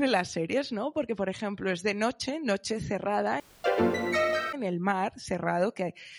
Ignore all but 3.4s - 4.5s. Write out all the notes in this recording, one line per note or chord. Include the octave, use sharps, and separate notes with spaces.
G4 B4 C5 D5 F5
F#2 A#3 D4 F4 A4
B6
D#5 E6 A#6 C#7
D#5 E6 G6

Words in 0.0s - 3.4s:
en las series, ¿no? Porque, por ejemplo, es de noche, noche cerrada